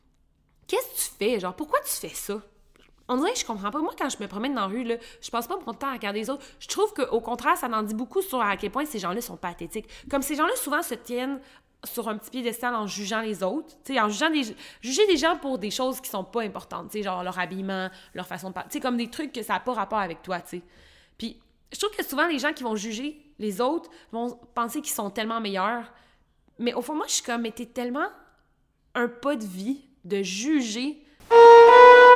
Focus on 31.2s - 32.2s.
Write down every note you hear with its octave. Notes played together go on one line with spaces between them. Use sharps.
A#4
B4